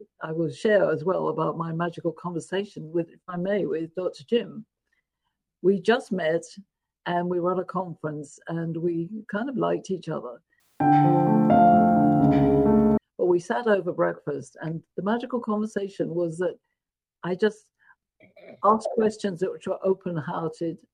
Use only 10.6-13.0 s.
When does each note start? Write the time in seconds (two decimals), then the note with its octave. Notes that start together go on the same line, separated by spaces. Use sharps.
10.80 D3 G5
11.04 F3
11.27 A3
11.50 F2 F5
11.73 A3
11.96 D3
12.19 C#2
12.43 C#3
12.66 A3